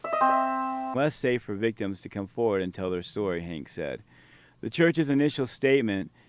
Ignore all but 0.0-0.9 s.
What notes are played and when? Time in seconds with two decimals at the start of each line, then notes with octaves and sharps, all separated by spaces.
0.04 E5
0.13 D#5
0.21 C4
0.29 E5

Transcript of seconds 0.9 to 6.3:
less safe for victims to come forward and tell their story, Hank said. The church's initial statement